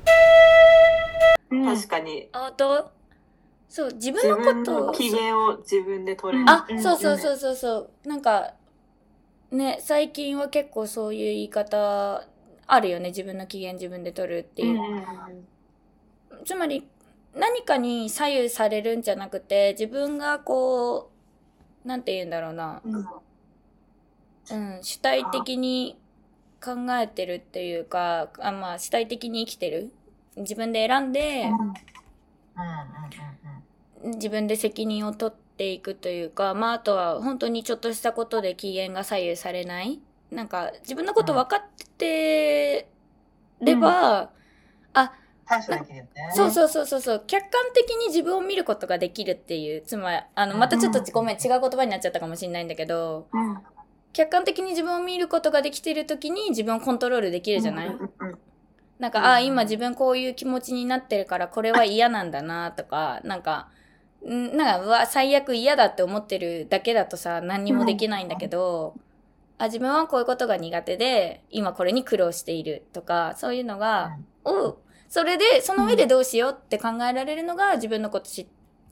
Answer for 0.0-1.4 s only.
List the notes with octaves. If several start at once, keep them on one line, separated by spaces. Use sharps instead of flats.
E5
E5